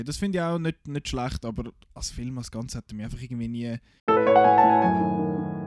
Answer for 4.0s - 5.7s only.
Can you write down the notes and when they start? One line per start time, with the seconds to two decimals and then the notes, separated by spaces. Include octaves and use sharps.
4.08 A2 A4
4.16 B4
4.26 A2 C#5
4.36 F#5
4.44 A2 G#5
4.58 A5
4.63 A2
4.70 G#5
4.82 F#2 G#5
5.00 D#3
5.19 D#3
5.38 D#3